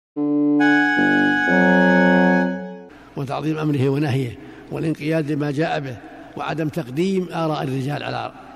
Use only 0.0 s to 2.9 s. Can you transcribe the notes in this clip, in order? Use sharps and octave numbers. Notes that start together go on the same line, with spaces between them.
D3
F#5 G#5
G1
F2 F#3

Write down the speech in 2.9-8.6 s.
وتعظيم أمره ونهيه والانقياد لما جاء به وعدم تقديم آراء الرجال على